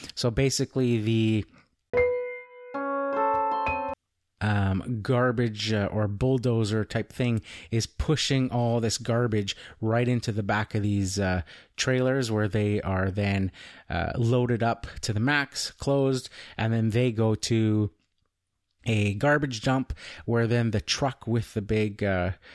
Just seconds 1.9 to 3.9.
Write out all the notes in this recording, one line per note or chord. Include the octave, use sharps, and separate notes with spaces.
B4 C7
C#4
A4 C5
C6
C4 D#7